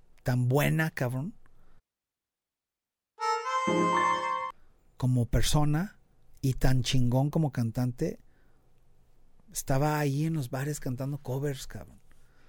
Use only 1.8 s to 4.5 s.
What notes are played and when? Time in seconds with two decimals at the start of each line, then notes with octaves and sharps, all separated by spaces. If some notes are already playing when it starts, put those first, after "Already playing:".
3.20 A4 A#4
3.45 C5 C6
3.67 F3 G#3 D#4
3.93 A#5 C#6 A6